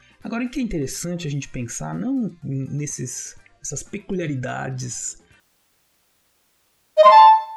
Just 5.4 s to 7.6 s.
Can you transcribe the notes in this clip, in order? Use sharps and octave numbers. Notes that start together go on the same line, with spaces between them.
D#5
C6
A5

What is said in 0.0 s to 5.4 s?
Agora, o que é interessante a gente pensar não nesses essas peculiaridades